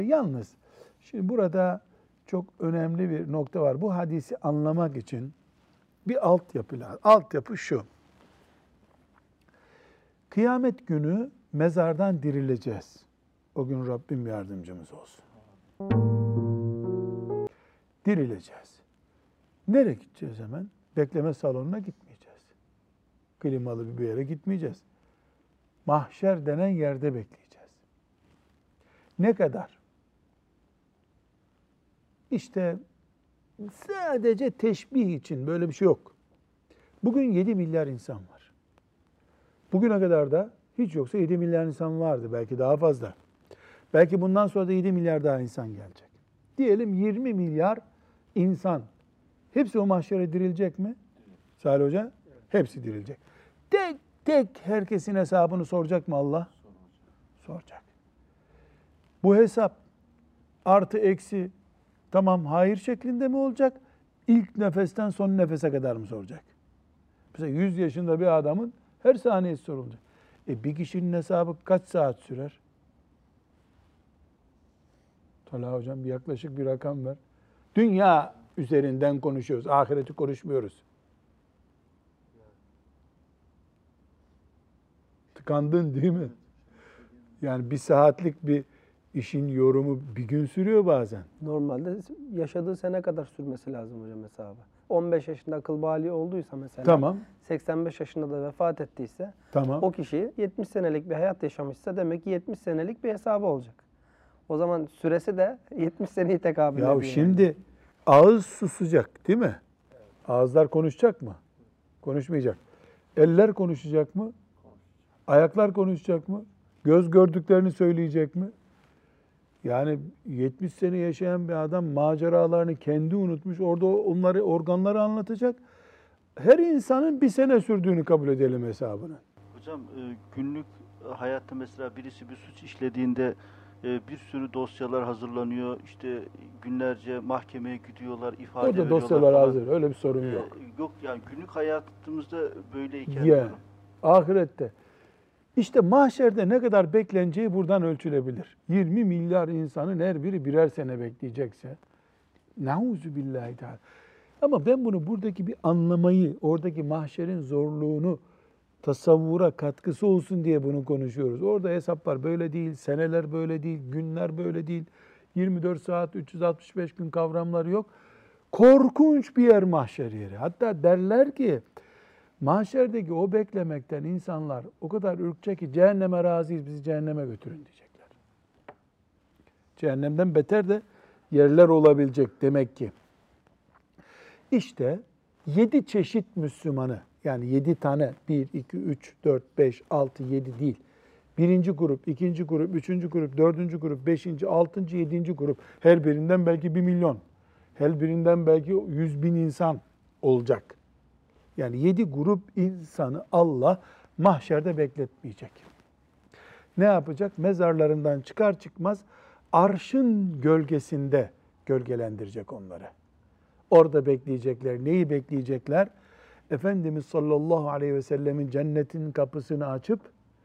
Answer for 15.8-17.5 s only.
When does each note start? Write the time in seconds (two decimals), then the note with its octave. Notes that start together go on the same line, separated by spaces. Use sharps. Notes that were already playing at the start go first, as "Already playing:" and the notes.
Already playing: G3
15.90 A2 A#3
16.36 A#2
16.84 F#3
17.30 G#4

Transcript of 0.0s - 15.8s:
Yalnız şimdi burada çok önemli bir nokta var. Bu hadisi anlamak için bir altyapı lazım. Altyapı şu. Kıyamet günü mezardan dirileceğiz. O gün Rabbim yardımcımız olsun.